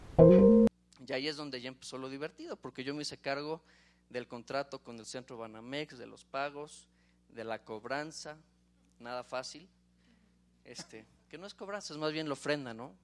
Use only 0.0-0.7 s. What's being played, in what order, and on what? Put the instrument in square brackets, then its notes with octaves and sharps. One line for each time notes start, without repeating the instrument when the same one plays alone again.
[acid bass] E3 [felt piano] A#4 C5
[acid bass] F#3
[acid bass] G3 [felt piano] A#4 C5
[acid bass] A3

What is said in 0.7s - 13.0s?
y ahí es donde ya empezó lo divertido, porque yo me hice cargo del contrato con el centro Banamex, de los pagos, de la cobranza, nada fácil. Este, que no es cobranza, es más bien la ofrenda, ¿no?